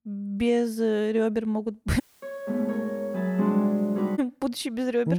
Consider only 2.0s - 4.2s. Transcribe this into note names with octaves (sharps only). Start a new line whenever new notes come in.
C#5
G#2 B2 A3
A#4 C#5
F#3 G#4 B4 E5 A5
G2 C3 G#3 D4 F#4 C6
G2 D#4 F#4 B4 D6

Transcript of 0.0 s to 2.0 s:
Без э, ребер могут,